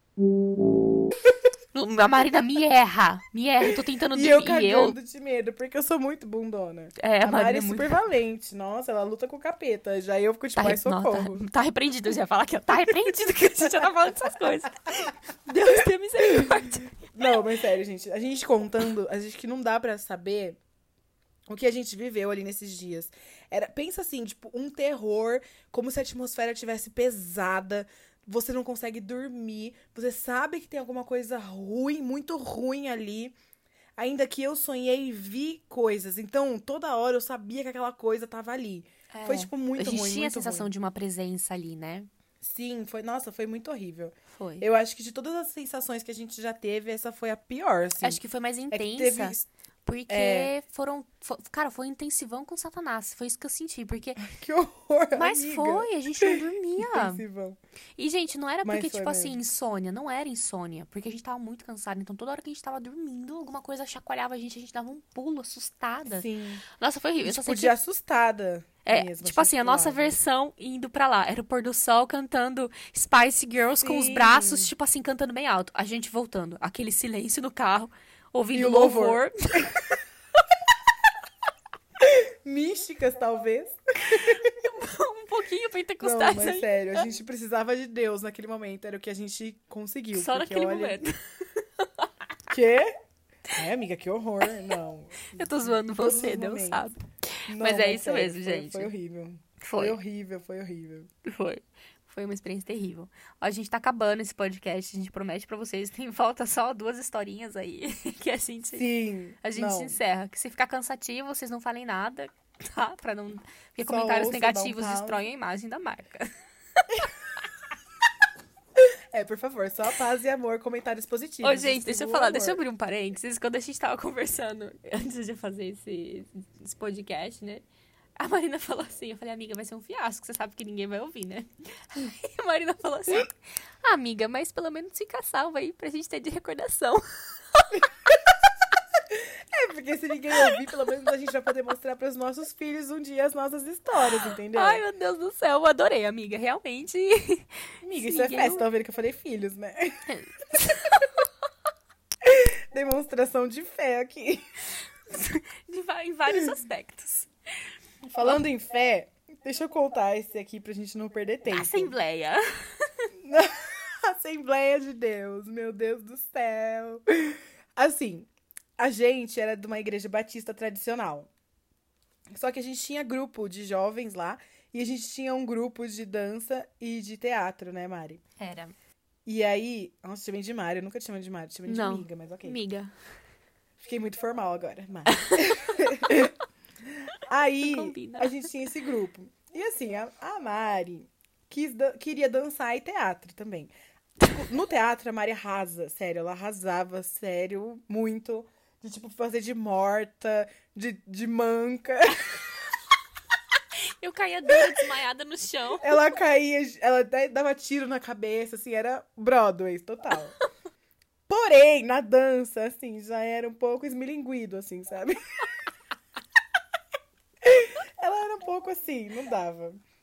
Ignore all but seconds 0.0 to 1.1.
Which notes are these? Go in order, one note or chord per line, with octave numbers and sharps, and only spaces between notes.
G3
A1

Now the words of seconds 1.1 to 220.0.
A Marina me erra, me erra, eu tô tentando dormir. eu E eu, cagando de medo, porque eu sou muito bundona. É, a a Marina Mari é é muito- super valente. Nossa, ela luta com o capeta. Já eu fico tipo, Tá, ai, re- não, socorro. tá, tá repreendido, eu já ia falar que tá repreendido que a gente já tá falando dessas coisas. Deus tenha misericórdia. Não, mas sério, gente. A gente contando, a gente que não dá pra saber o que a gente viveu ali nesses dias. Era, pensa assim, tipo, um terror, como se a atmosfera tivesse pesada. Você não consegue dormir. Você sabe que tem alguma coisa ruim, muito ruim ali. Ainda que eu sonhei e vi coisas. Então, toda hora eu sabia que aquela coisa tava ali. Foi, tipo, muito É. A gente ruim. tinha a sensação ruim. de uma presença ali, né? Sim, foi. Nossa, foi muito horrível. Foi. Eu acho que de todas as sensações que a gente já teve, essa foi a pior, assim. Acho que foi mais É intensa. que teve. Porque É. foram. fo- cara, foi um intensivão com Satanás. Foi isso que eu senti. Porque. Que horror! Mas amiga. foi, a gente não dormia. Intensivão. E, gente, não era Mas porque, tipo assim, insônia. Não era insônia. Porque a gente tava muito cansado. Então, toda hora que a gente tava dormindo, alguma coisa chacoalhava a gente, a gente dava um pulo, assustada. Sim. Nossa, foi horrível. Eu só tipo, sei de que. assustada. É, mesmo, tipo assim, a nossa versão indo pra lá. Era o pôr do sol cantando Spice Girls com os Sim. braços, tipo assim, cantando bem alto. A gente voltando. Aquele silêncio no carro, ouvindo louvor. louvor. Místicas, talvez. um pouquinho Não, pentecostais mas aí. sério, a gente precisava de Deus naquele momento. Era o que a gente conseguiu. Só naquele olha... momento. Quê? É, amiga, que horror. Não. Eu tô zoando Todos você, Deus momentos. sabe. Não, Mas é isso sério, mesmo, foi- gente. Foi horrível. Foi. Foi horrível, foi horrível. Foi. Foi uma experiência terrível. Ó, a gente tá acabando esse podcast. A gente promete pra vocês. Tem falta só duas historinhas aí. Que a gente, Sim. a gente não. se encerra. Que se ficar cansativo, vocês não falem nada. Tá? Pra não. Porque Só comentários um negativos pause. destroem a imagem da marca. É, por favor, só paz e amor, comentários positivos. Ô, gente, deixa eu falar, amor. deixa eu abrir um parênteses. Quando a gente tava conversando, antes de fazer esse, esse podcast, né? A Marina falou assim, eu falei, amiga, vai ser um fiasco, você sabe que ninguém vai ouvir, né? A Marina falou assim, ah, amiga, mas pelo menos fica salvo aí pra gente ter de recordação. É, porque se ninguém ouvir, pelo menos a gente vai poder mostrar pros nossos filhos um dia as nossas histórias, entendeu? Ai, meu Deus do céu, eu adorei, amiga, realmente. Amiga, isso é festa, tá vendo que eu falei filhos, né? Demonstração de fé aqui. de em vários aspectos. Falando em fé, deixa eu contar esse aqui pra gente não perder tempo. Assembleia. Assembleia de Deus, meu Deus do céu. Assim, a gente era de uma igreja batista tradicional. Só que a gente tinha grupo de jovens lá e a gente tinha um grupo de dança e de teatro, né, Mari? Era. E aí, nossa, chamei de Mari, eu nunca te chamei de Mari, te chamei de Não. amiga, mas ok. Amiga. Fiquei muito formal agora, Mari. aí, a gente tinha esse grupo. E assim, a, a Mari quis dan- queria dançar e teatro também. Tipo, No teatro, a Mari arrasa, sério, ela arrasava, sério, muito. De, tipo, fazer de morta, de, de manca. Eu caía dura, desmaiada no chão. Ela caía, ela até dava tiro na cabeça, assim, era Broadway, total. Porém, na dança, assim, já era um pouco esmilinguido, assim, sabe? Pouco assim, não dava.